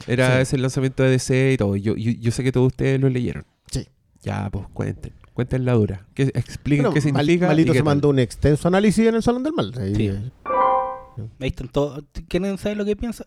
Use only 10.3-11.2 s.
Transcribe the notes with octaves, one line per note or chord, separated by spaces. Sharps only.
C5 G5 B5 C6 D6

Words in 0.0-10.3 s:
Era Sí. ese lanzamiento de DC y todo. Yo, yo, yo sé que todos ustedes lo leyeron. Sí. Ya, pues cuenten. Cuenten la dura. Que expliquen Bueno, qué Mal- significa. Malito se mandó un extenso análisis en el Salón del Mal. Ahí- Sí.